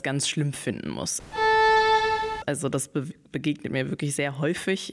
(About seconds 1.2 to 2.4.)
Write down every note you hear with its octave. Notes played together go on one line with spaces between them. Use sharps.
A4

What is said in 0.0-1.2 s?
ganz schlimm finden muss.